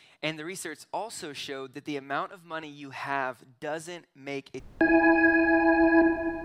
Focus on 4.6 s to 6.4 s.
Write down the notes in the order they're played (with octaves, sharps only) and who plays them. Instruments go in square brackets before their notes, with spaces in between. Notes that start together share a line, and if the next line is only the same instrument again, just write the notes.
[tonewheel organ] E4 G#5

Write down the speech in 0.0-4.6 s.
And the research also showed that the amount of money you have doesn't make a